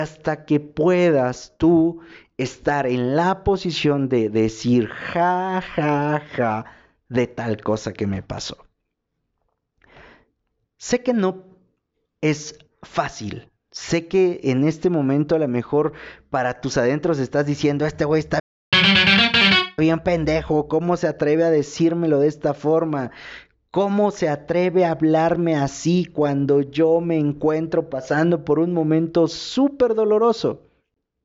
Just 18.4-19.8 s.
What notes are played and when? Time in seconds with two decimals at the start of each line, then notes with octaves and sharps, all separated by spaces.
18.73 F#3
18.84 G3
18.96 F#3
19.07 G3
19.18 A#3
19.35 A#3
19.41 G3
19.52 F#4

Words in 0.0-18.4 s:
hasta que puedas tú estar en la posición de decir ja, ja, ja de tal cosa que me pasó. Sé que no es fácil, Sé que en este momento a lo mejor para tus adentros estás diciendo, este güey está